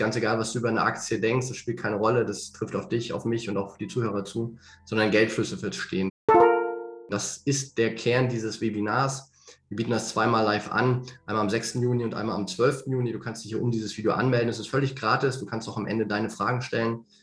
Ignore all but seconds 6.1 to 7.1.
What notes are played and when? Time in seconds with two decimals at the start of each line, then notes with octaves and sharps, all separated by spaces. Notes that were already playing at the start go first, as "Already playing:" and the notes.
6.29 A4
6.34 F4
6.40 A#4